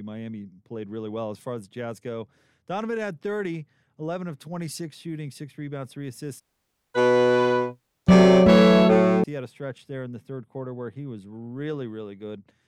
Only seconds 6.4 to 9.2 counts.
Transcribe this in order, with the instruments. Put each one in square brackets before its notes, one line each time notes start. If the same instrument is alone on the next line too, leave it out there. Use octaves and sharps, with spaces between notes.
[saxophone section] B2 B4
[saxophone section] C3 A3 D5 [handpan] F#3
[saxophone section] E3 C#5 E5 [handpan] A3
[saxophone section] A2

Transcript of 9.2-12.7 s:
He had a stretch there in the third quarter where he was really, really good